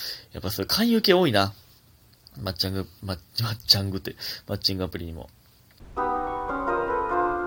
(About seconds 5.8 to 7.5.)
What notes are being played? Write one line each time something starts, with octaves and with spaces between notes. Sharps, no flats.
B3 D#4 G4 E6
C#6
C#4 C5 D5
F4 A#4 C5 D#5
A4 B4
D4 F4 C5